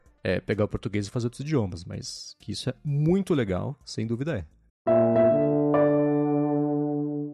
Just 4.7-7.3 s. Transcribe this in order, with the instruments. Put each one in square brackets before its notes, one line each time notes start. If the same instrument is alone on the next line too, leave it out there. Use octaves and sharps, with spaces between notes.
[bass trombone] A#2 [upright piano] E5
[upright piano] E5
[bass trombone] D3
[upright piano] D5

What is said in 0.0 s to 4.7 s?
é, pegar o português e fazer outros idiomas. Mas que isso é muito legal, sem dúvida é.